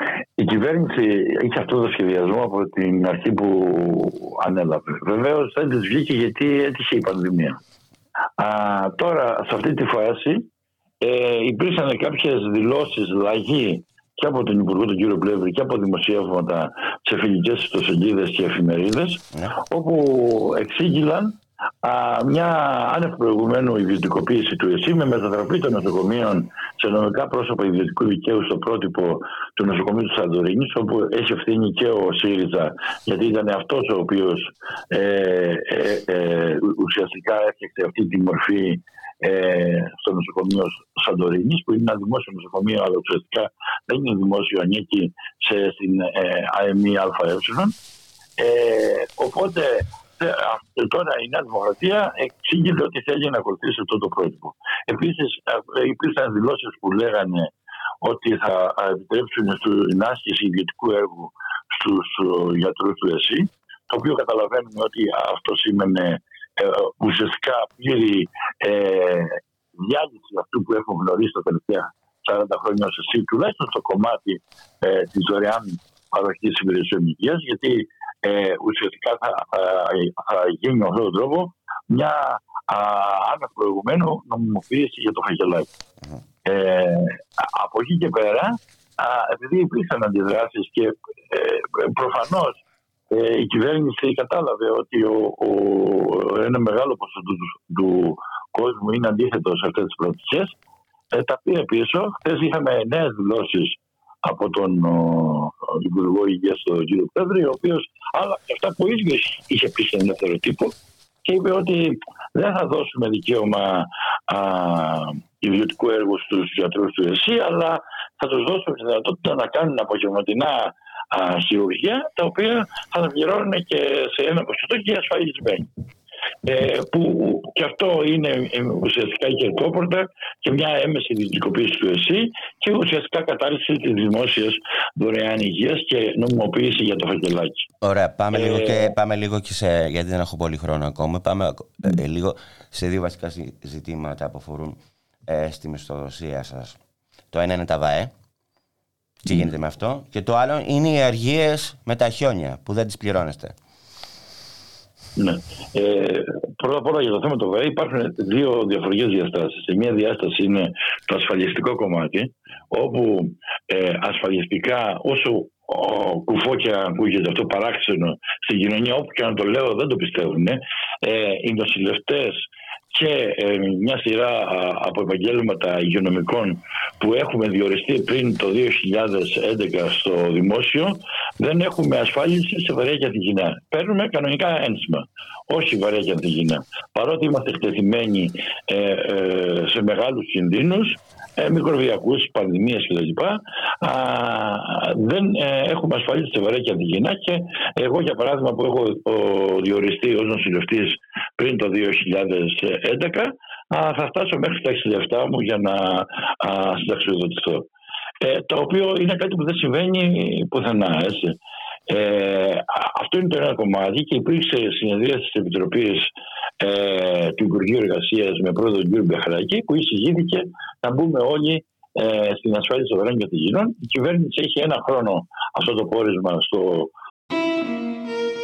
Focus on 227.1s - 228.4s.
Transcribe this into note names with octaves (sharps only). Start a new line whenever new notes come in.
E4
A#3
A#4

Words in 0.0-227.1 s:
η κυβέρνηση είχε αυτό το σχεδιασμό από την αρχή που ανέλαβε. Βεβαίως δεν της βγήκε γιατί έτυχε η πανδημία. Α, τώρα, σε αυτή τη φάση, ε, υπήρξαν κάποιες δηλώσεις λαγή και από τον Υπουργό τον κύριο Πλεύρη και από δημοσιεύματα σε φιλικές ιστοσελίδες και εφημερίδες, ναι. όπου εξήγηλαν μια άνευ προηγουμένου ιδιωτικοποίηση του ΕΣΥ με μετατροπή των νοσοκομείων σε νομικά πρόσωπα ιδιωτικού δικαίου στο πρότυπο του νοσοκομείου του Σαντορίνης, όπου έχει ευθύνη και ο ΣΥΡΙΖΑ, γιατί ήταν αυτός ο οποίος ε, ε, ε, ουσιαστικά έφτιαξε αυτή τη μορφή ε, στο νοσοκομείο Σαντορίνης, που είναι ένα δημόσιο νοσοκομείο, αλλά ουσιαστικά δεν είναι δημόσιο, ανήκει σε, στην ε, ΑΕΜΗ ΑΕ. Ε, οπότε ε, τώρα η Νέα Δημοκρατία εξήγησε ότι θέλει να ακολουθήσει αυτό το πρότυπο. Επίσης, ε, υπήρξαν δηλώσεις που λέγανε ότι θα επιτρέψουν στην άσκηση ιδιωτικού έργου στους γιατρούς του ΕΣΥ, το οποίο καταλαβαίνουμε ότι αυτό σήμαινε ε, ουσιαστικά πλήρη ε, διάλυση αυτού που έχουμε γνωρίσει τα τελευταία 40 χρόνια ως ΕΣΥ, τουλάχιστον στο κομμάτι ε, της δωρεάν παροχής υπηρεσιών υγείας, γιατί ε, ουσιαστικά θα, θα, θα γίνει με αυτόν τον τρόπο μια άνευ προηγουμένου νομιμοποίηση για το φαγελάκι. Ε, από εκεί και πέρα, α, επειδή υπήρξαν αντιδράσεις και ε, προφανώς ε, η κυβέρνηση κατάλαβε ότι ο, ο, ένα μεγάλο ποσοστό του, του, κόσμου είναι αντίθετο σε αυτές τις προοπτικές, ε, τα πήρε πίσω. Χθες είχαμε νέες δηλώσεις από τον ο, Υπουργό Υγείας, τον κ. Πέδρη, ο οποίος άλλαξε αυτά που ίδιος είχε πει σε ελεύθερο τύπο και είπε ότι δεν θα δώσουμε δικαίωμα α, ιδιωτικού έργου στους γιατρούς του ΕΣΥ, αλλά θα τους δώσουμε τη δυνατότητα να κάνουν απογευματινά χειρουργία, τα οποία θα τα πληρώνουν και σε ένα ποσοστό και ασφαλισμένοι. Ε, που και αυτό είναι ε, ουσιαστικά η κερκόπορτα και μια έμεση ιδιωτικοποίηση του ΕΣΥ και ουσιαστικά κατάρριξη της δημόσιας δωρεάν υγείας και νομιμοποίηση για το φακελάκι. Ωραία, πάμε, ε, λίγο, και, πάμε λίγο και σε. Γιατί δεν έχω πολύ χρόνο ακόμα. Πάμε ε, λίγο σε δύο βασικά ζητήματα που αφορούν ε, στη μισθοδοσία σας. Το ένα είναι τα ΒΑΕ. Τι γίνεται με αυτό; Και το άλλο είναι οι αργίες με τα χιόνια που δεν τις πληρώνεστε. Ναι. Ε, πρώτα απ' όλα για το θέμα του ΒΕ υπάρχουν δύο διαφορετικές διαστάσεις. Η μία διάσταση είναι το ασφαλιστικό κομμάτι, όπου ε, ασφαλιστικά όσο ο, κουφό και ακούγεται αυτό παράξενο στην κοινωνία, όπου και να το λέω δεν το πιστεύουν, ε, οι νοσηλευτές και ε, μια σειρά από επαγγέλματα υγειονομικών που έχουμε διοριστεί πριν το 2011 στο δημόσιο δεν έχουμε ασφάλιση σε βαρέα και ανθυγινά. Παίρνουμε κανονικά ένσημα, όχι βαρέα και ανθυγινά. Παρότι είμαστε εκτεθειμένοι ε, ε, σε μεγάλους κινδύνους ε, μικροβιακούς, πανδημίες κλπ. δεν ε, έχουμε ασφαλίσει σε βαρέα και αντιγυνά και εγώ για παράδειγμα που έχω διοριστεί ως νοσηλευτής πριν το 2011 θα φτάσω μέχρι τα 67 μου για να συνταξιοδοτηθώ. Ε, το οποίο είναι κάτι που δεν συμβαίνει πουθενά. Έτσι. Ε, αυτό είναι το ένα κομμάτι και υπήρξε συνεδρία της Επιτροπής ε, του Υπουργείου Εργασίας με πρόεδρο τον κ. Μπεχράκη που εισηγήθηκε να μπούμε όλοι ε, στην ασφάλιση των δωρεάν κατηγορών. Η κυβέρνηση έχει ένα χρόνο αυτό το πόρισμα στο